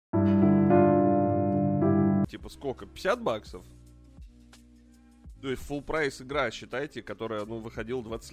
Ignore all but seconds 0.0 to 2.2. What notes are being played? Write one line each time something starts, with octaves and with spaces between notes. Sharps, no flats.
G2 E4
D3 E4
G2 D4 F4
D3
G2
D3
G2 E4 G4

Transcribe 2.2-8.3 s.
типа, сколько? 50 баксов? То есть full прайс игра, считайте, которая, ну, выходила 20